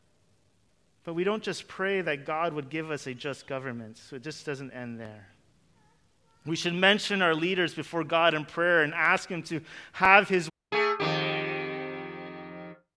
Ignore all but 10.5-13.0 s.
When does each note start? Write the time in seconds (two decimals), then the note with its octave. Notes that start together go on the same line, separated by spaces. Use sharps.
10.72 A3 G#4
11.00 F2 D#3 G4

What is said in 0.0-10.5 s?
But we don't just pray that God would give us a just government, so it just doesn't end there. We should mention our leaders before God in prayer and ask Him to have His